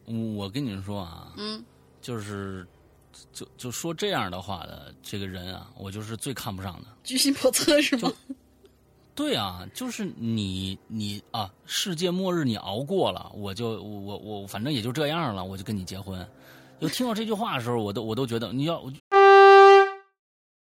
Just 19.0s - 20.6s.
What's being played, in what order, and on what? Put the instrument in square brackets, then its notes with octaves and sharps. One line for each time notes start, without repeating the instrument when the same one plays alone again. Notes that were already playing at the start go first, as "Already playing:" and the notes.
[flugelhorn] G4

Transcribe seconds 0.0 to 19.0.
我跟你们说啊，嗯，就是就就说这样的话的这个人啊，我就是最看不上的，居心叵测是吗？对啊，就是你你啊，世界末日你熬过了，我就我我我反正也就这样了，我就跟你结婚。就听到这句话的时候，我都我都觉得，你要